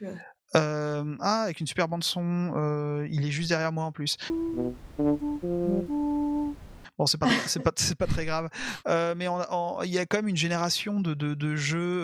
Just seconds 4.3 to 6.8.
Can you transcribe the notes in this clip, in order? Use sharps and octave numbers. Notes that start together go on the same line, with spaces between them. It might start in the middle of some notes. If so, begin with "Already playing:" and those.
Already playing: E4
B2
D3 D4
D4
F3
G3
D4